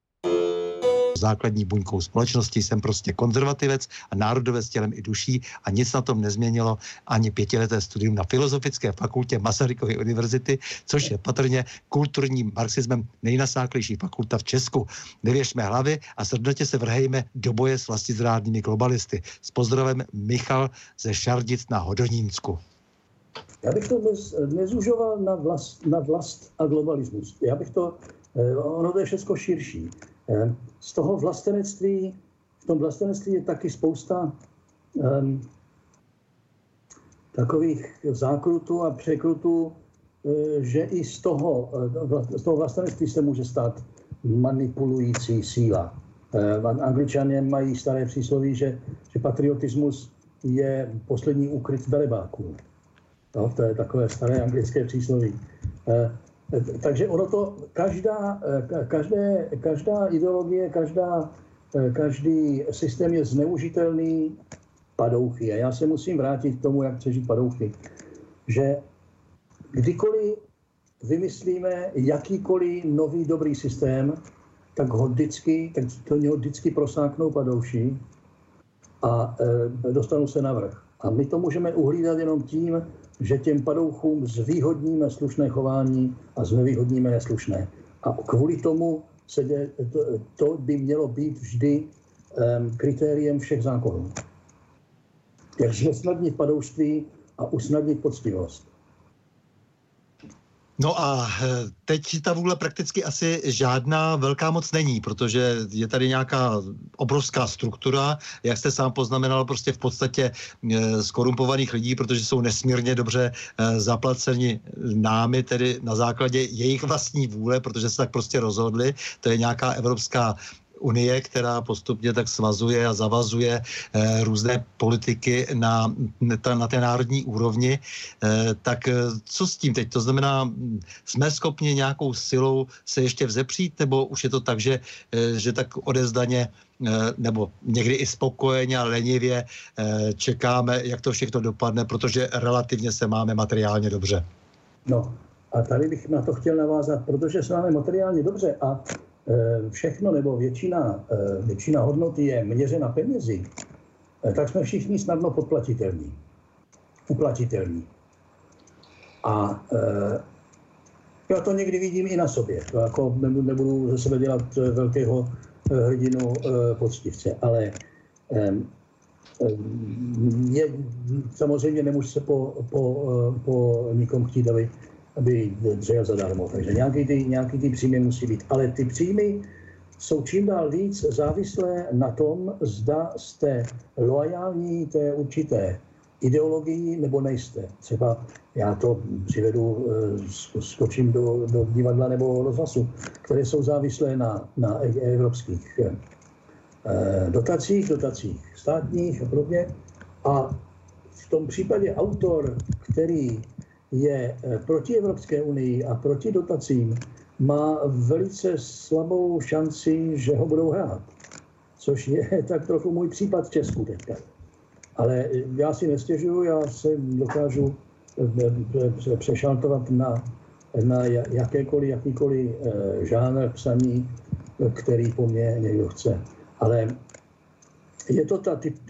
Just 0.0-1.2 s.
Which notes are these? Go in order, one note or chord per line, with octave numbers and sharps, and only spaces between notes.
F2
B3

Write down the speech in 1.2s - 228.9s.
základní buňkou společnosti, jsem prostě konzervativec a národovec tělem i duší a nic na tom nezměnilo ani pětileté studium na Filozofické fakultě Masarykovy univerzity, což je patrně kulturním marxismem nejnasáklejší fakulta v Česku. Nevěřme hlavy a srdnatě se vrhejme do boje s vlastizrádnými globalisty. S pozdravem Michal ze Šardic na Hodonínsku. Já bych to nez, nezužoval na vlast, na vlast a globalismus. Já bych to, eh, ono to je všechno širší. Eh, z toho vlastenectví, v tom vlastenectví je taky spousta um, takových zákrutů a překrutů, eh, že i z toho, z toho vlastenectví se může stát manipulující síla. Angličané mají staré přísloví, že, že patriotismus je poslední úkryt velebáků. No, to je takové staré anglické přísloví. Takže ono to, každá, eh, každé, každá ideologie, každá, eh, každý systém je zneužitelný padouchy. A já se musím vrátit k tomu, jak přežít padouchy. Že kdykoliv vymyslíme jakýkoliv nový dobrý systém, tak ho vždycky, tak to něho vždycky prosáknou padouši a e, dostanou se na vrch. A my to můžeme uhlídat jenom tím, že těm padouchům zvýhodníme slušné chování a znevýhodníme neslušné. A kvůli tomu se dě, to, to by mělo být vždy um, kritériem všech zákonů. Jak znesnadnit padouštví a usnadnit poctivost. No a eh, teď ta vůle prakticky asi žádná velká moc není, protože je tady nějaká obrovská struktura, jak jste sám poznamenal, prostě v podstatě skorumpovaných eh, lidí, protože jsou nesmírně dobře eh, zaplaceni námi, tedy na základě jejich vlastní vůle, protože se tak prostě rozhodli. To je nějaká evropská unie, která postupně tak svazuje a zavazuje eh, různé politiky na, na té národní úrovni, eh, tak eh, co s tím teď? To znamená, jsme schopni nějakou silou se ještě vzepřít, nebo už je to tak, že, že tak odezdaně nebo někdy i spokojeně a lenivě čekáme, jak to všechno dopadne, protože relativně se máme materiálně dobře. No, a tady bych na to chtěl navázat, protože se máme materiálně dobře a Eh, všechno nebo většina, eh, většina hodnoty je měřena penězi, eh, tak jsme všichni snadno podplatitelní. Uplatitelní. A já to někdy vidím i na sobě. To jako nebudu, nebudu ze sebe dělat velkého hrdinu poctivce, ale je, samozřejmě nemůžu se po, po, po nikom chtít, aby aby dřel zadarmo. Takže nějaký ty, nějaký ty příjmy musí být. Ale ty příjmy jsou čím dál víc závislé na tom, zda jste loajální té určité ideologii nebo nejste. Třeba já to přivedu, eh, skočím do, do divadla nebo rozhlasu, které jsou závislé na, na evropských eh, dotacích, dotacích státních a podobně. A v tom případě autor, který je eh, proti Evropské unii a proti dotacím, má velice slabou šanci, že ho budou hrát. Což je tak trochu můj případ v Česku teďka. Ale já si nestěžuju, já se dokážu eh, přešaltovat na, na jakékoliv, jakýkoliv eh, žánr psaní, který po mně někdo chce. Ale je to ta, ty,